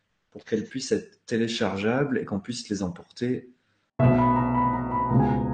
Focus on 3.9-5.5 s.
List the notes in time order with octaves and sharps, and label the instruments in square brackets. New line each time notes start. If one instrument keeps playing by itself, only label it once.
[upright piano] B1 B2 E5
B5
A#5
B5
A#5
B5
C#2 B2 A#5
G#5
A#5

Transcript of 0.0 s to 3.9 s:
pour qu'elles puissent être téléchargeables et qu'on puisse les emporter